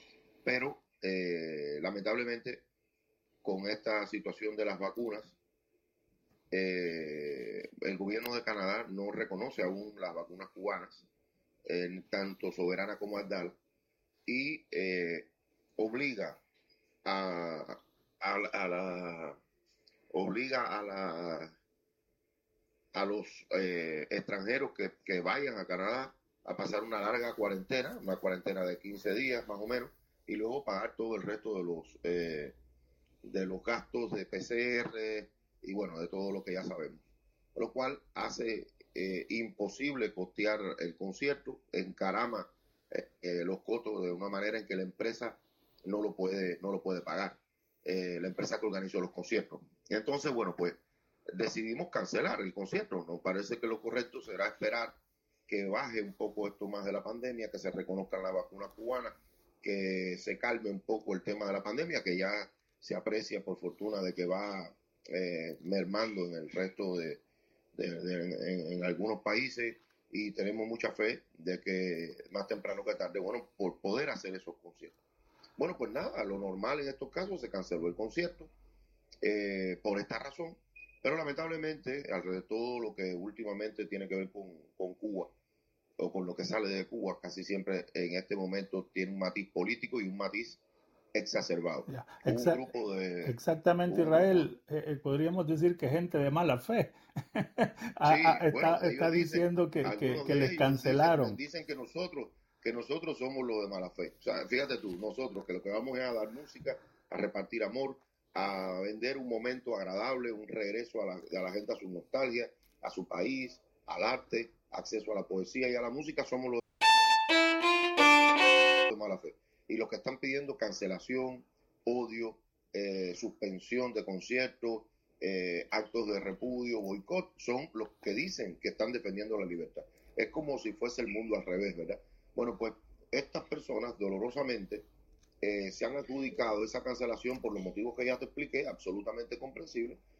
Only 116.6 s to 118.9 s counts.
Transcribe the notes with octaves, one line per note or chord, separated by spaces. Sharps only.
A5
E4
F4
D4 D6
F#4 C5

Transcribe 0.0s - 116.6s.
Pero eh, lamentablemente con esta situación de las vacunas, eh, el gobierno de Canadá no reconoce aún las vacunas cubanas, tanto Soberana como Ardal, y obliga a, a, a la obliga a la a los eh, extranjeros que, que, vayan a Canadá a pasar una larga cuarentena, una cuarentena de 15 días más o menos, y luego pagar todo el resto de los, eh, de los gastos de PCR y bueno, de todo lo que ya sabemos. Lo cual hace eh, imposible costear el concierto, encarama eh, los costos de una manera en que la empresa no lo puede, no lo puede pagar, la empresa que organizó los conciertos. Entonces, bueno, pues decidimos cancelar el concierto. Nos parece que lo correcto será esperar que baje un poco esto más de la pandemia, que se reconozcan las vacunas cubanas, que se calme un poco el tema de la pandemia, que ya se aprecia por fortuna de que va eh, mermando en el resto de, en, algunos países y tenemos mucha fe de que más temprano que tarde, bueno, por poder hacer esos conciertos. Bueno, pues nada, lo normal en estos casos se canceló el concierto eh, por esta razón pero lamentablemente, alrededor de todo lo que últimamente tiene que ver con, con, Cuba o con lo que sale de Cuba, casi siempre en este momento tiene un matiz político y un matiz exacerbado. Exa un grupo de, exactamente, Israel. Eh, eh, podríamos decir que gente de mala fe está, bueno, está diciendo dicen, que, que, que les cancelaron. Dicen, dicen, que nosotros que nosotros somos los de mala fe. O sea, fíjate tú, nosotros que lo que vamos es a dar música, a repartir amor, a vender un momento agradable, un regreso a la, gente a su nostalgia, a su país, al arte, acceso a la poesía y a la música, somos los